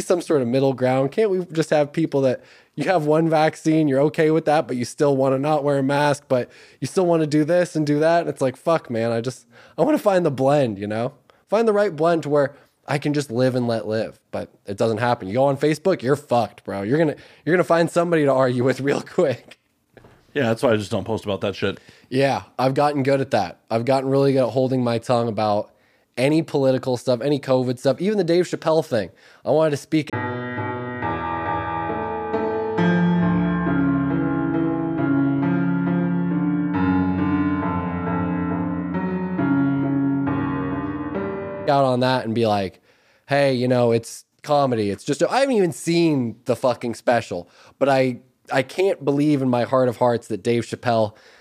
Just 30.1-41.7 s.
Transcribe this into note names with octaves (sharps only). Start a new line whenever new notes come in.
B2
B2
E2
E2
A3
A3
F3
D2
C#3
E3
E3
C#3
F3
F3
D3
F#2
D3
F2
F2
F2
F#3
C#3
C#3
D#2
G2
G3